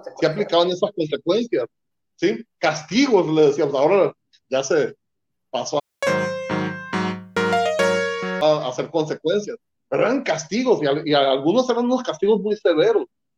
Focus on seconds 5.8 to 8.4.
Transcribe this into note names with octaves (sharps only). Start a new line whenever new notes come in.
C#5
G#2 D#3 F#3 C5
G#2 D#3 F#3
G#2 F#3
G#2 F#3 A#4
F5
D#5
G#2 F#3 A#4 C#5
F#3